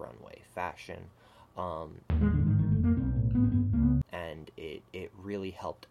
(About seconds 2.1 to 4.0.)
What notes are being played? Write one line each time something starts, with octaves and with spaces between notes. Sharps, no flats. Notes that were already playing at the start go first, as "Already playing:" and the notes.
Already playing: D#2
A1 G#3
D3
G#2
D#3
G1 D#3
A3
F2
A#3
B1 C4
A2
G#1 B3
C4
G2 B3
C#2 A#3
B3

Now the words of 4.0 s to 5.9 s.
and it, it really helped